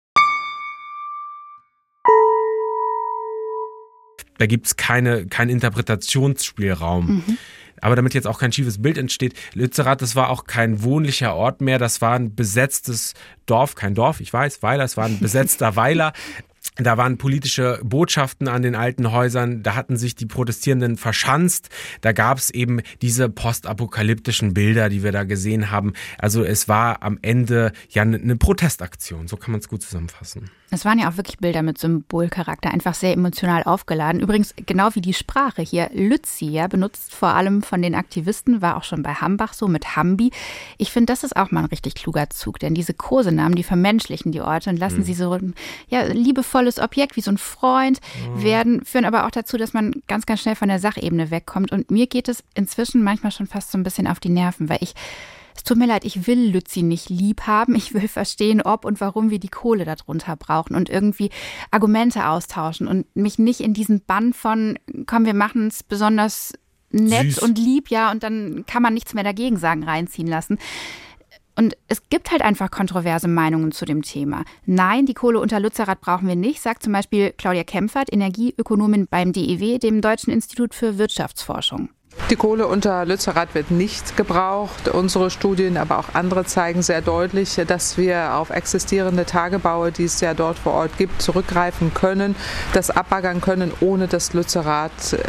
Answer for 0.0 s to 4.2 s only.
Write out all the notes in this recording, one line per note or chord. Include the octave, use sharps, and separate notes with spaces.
D6 C#7
A4 A#5 B5